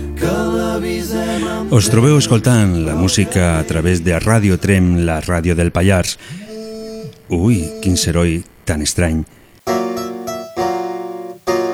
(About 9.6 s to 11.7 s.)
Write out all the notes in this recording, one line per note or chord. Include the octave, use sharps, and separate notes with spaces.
A#2 F#3 A#3 E5
E5
E5
A#2 F#3 A#3
A#2 F#3 A#3 D#5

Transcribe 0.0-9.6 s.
que l'avisem amb Us trobeu escoltant la música a través de Ràdio Trem, la ràdio del Pallars. Ui, quin seroi tan estrany.